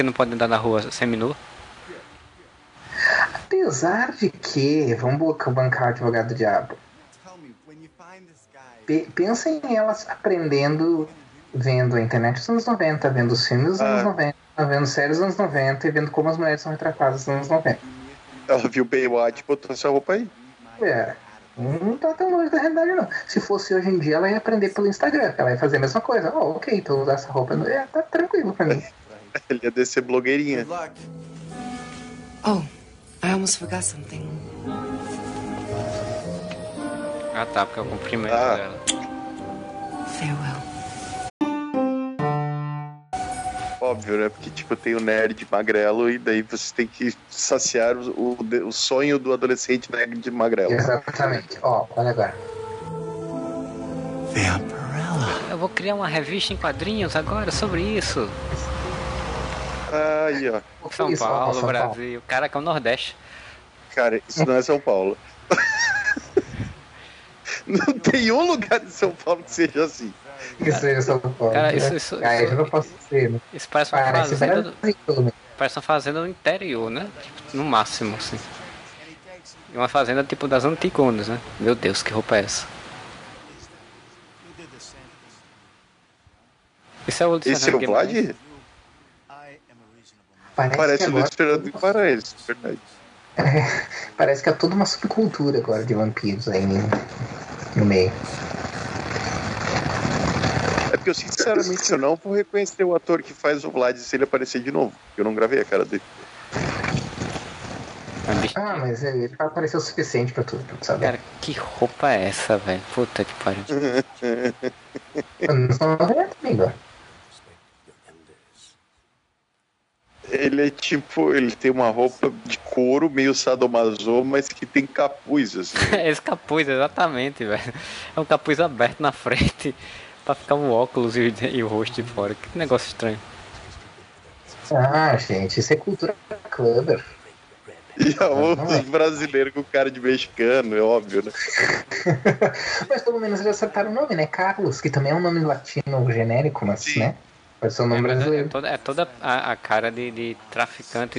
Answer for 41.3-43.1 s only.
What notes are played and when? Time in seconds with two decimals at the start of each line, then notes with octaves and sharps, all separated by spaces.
41.41 D4
41.74 C4
42.19 D3